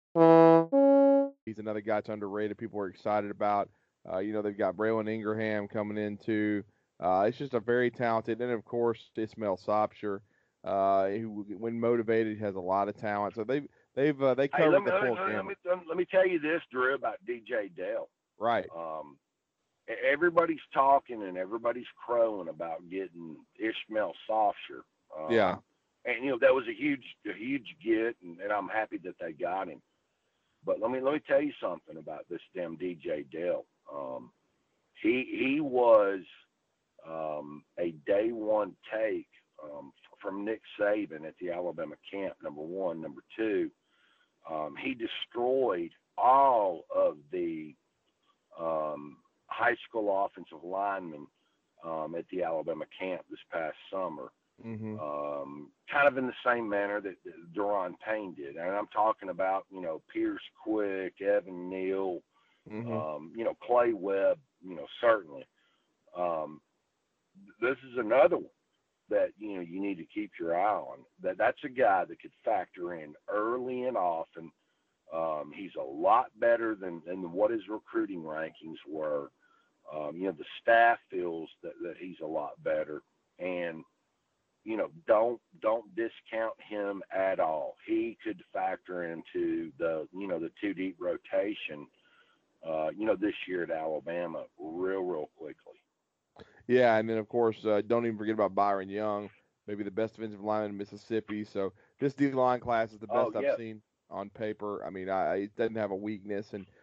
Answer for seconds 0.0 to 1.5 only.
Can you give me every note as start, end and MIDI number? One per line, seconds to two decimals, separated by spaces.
0.16 0.58 52
0.73 1.23 61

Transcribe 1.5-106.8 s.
He's another guy that's underrated. People are excited about. Uh, you know, they've got Braylen Ingraham coming in too. Uh, it's just a very talented, and of course, Ishmael Sopsher uh, who, when motivated, has a lot of talent. So they've they've uh, they covered hey, the full let, let, me, let me tell you this, Drew, about DJ Dale. Right. Um, everybody's talking and everybody's crowing about getting Ishmael Sopsher. Um, yeah. And you know that was a huge, a huge get, and, and I'm happy that they got him. But let me let me tell you something about this damn DJ Dale. Um, he he was um, a day one take um, from Nick Saban at the Alabama camp, number one. Number two, um, he destroyed all of the um, high school offensive linemen um, at the Alabama camp this past summer. Mm-hmm. Um, kind of in the same manner that, that Payne did. And I'm talking about, you know, Pierce Quick, Evan Neal, mm-hmm. um, you know, Clay Webb, you know, certainly. Um, this is another one that you know you need to keep your eye on. That that's a guy that could factor in early and often. Um, he's a lot better than than what his recruiting rankings were. Um, you know the staff feels that that he's a lot better, and you know don't don't discount him at all. He could factor into the you know the two deep rotation. Uh, you know this year at Alabama real real quickly. Yeah, and then of course, uh, don't even forget about Byron Young, maybe the best defensive lineman in Mississippi. So this D line class is the best oh, yeah. I've seen on paper. I mean, I, it doesn't have a weakness, and